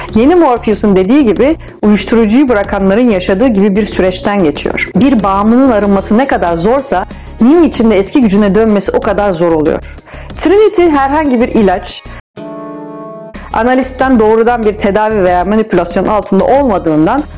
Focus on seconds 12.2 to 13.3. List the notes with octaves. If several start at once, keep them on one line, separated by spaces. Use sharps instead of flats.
D#3 F3 G#3 A3 D4